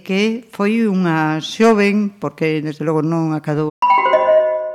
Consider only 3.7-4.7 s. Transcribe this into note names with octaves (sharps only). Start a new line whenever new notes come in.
B5
G5
F#4
C5
D#5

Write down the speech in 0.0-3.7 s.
que foi unha xoven, porque desde logo non acadou